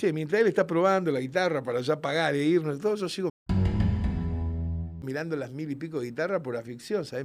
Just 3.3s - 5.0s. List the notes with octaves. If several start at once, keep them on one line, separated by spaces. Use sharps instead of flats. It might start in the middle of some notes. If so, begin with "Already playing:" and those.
F#2
G#2
E2
E2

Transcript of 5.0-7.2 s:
mirando las mil y pico de guitarras por afición, ¿sabes?